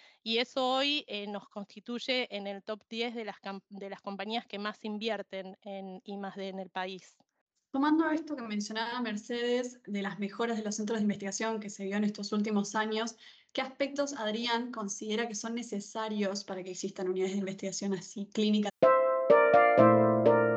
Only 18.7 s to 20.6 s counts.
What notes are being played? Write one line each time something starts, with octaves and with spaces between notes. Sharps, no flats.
C5 E5
A#4 D5
D5 F5
A#2 A3 E4 C5 E5
A#4 D5